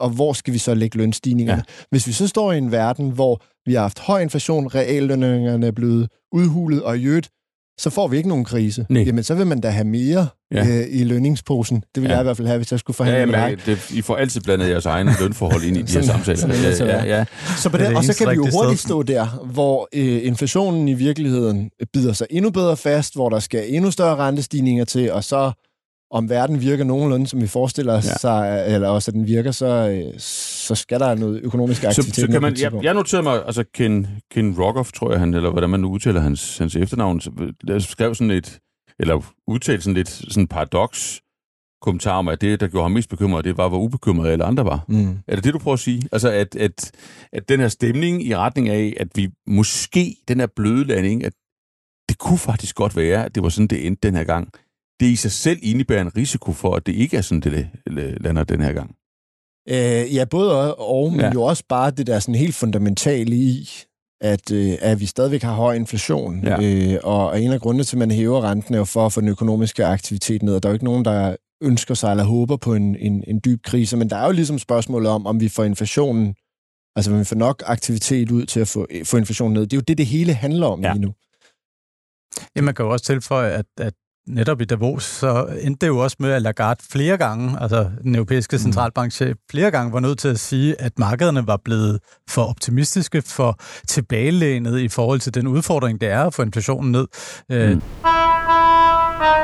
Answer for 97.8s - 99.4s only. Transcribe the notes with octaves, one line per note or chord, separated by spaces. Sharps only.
E4
E4
D#4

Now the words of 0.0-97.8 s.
og hvor skal vi så lægge lønstigningerne? Ja. Hvis vi så står i en verden, hvor vi har haft høj inflation, reallønningerne er blevet udhulet, og i øvrigt, så får vi ikke nogen krise. Nej. Jamen, så vil man da have mere ja. øh, i lønningsposen. Det vil ja. jeg i hvert fald have, hvis jeg skulle forhandle ja, med dig. Det, I får altid blandet jeres egne lønforhold ind i de her samtaler. Ja, ja, ja. Så på det, og så kan vi jo hurtigt stå der, hvor øh, inflationen i virkeligheden bider sig endnu bedre fast, hvor der skal endnu større rentestigninger til, og så om verden virker nogenlunde, som vi forestiller ja. sig, eller også at den virker, så, så skal der noget økonomisk aktivitet. Så, så kan man, jeg, jeg noterede mig, altså Ken, Ken Rockoff, tror jeg han, eller hvordan man nu udtaler hans, hans efternavn, skrev sådan et, eller udtalte sådan lidt sådan paradoks, kommentar om, at det, der gjorde ham mest bekymret, det var, hvor ubekymret alle andre var. Mm. Er det det, du prøver at sige? Altså, at, at, at den her stemning i retning af, at vi måske, den her bløde landing, at det kunne faktisk godt være, at det var sådan, det endte den her gang det i sig selv indebærer en risiko for, at det ikke er sådan, det lander den her gang? Øh, ja, både og, og men ja. jo også bare det der sådan helt fundamentale i, at, øh, at vi stadigvæk har høj inflation. Ja. Øh, og en af grundene til, at man hæver renten, er jo for at få den økonomiske aktivitet ned. Og der er jo ikke nogen, der ønsker sig eller håber på en, en, en dyb krise. Men der er jo ligesom spørgsmålet om, om vi får inflationen, altså om vi får nok aktivitet ud til at få, få inflationen ned. Det er jo det, det hele handler om ja. lige nu. Ja, man kan jo også tilføje, at, at netop i Davos, så endte det jo også med, at Lagarde flere gange, altså den europæiske mm. centralbankchef, flere gange var nødt til at sige, at markederne var blevet for optimistiske, for tilbagelænet i forhold til den udfordring, det er at få inflationen ned. Øh, mm.